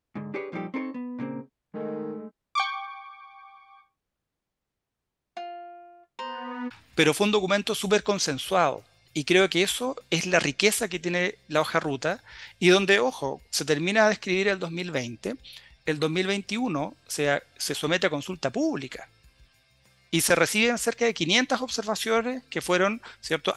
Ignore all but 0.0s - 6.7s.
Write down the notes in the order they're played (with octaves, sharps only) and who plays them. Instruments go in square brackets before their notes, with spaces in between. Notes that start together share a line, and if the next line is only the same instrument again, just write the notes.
[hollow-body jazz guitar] G#2 D3
D4 G4 G#4 B4 C#5
A#2 F3 G3 D#4 G4 A4
C4 D#4 A4 A#4 C#5
B3
A#2 C#3 A#3 C4
[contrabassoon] D#3 [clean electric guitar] G#3 A3 D#4
[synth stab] G5 C#6 D6
[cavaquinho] F4
[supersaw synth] B3 [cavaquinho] C5 [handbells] A#5